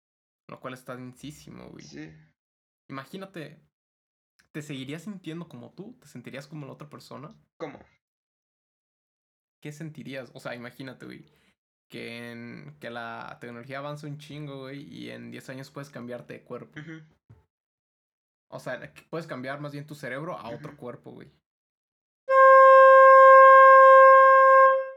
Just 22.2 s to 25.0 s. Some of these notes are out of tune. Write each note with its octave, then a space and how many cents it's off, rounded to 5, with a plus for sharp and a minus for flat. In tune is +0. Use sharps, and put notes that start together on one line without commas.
C5 +30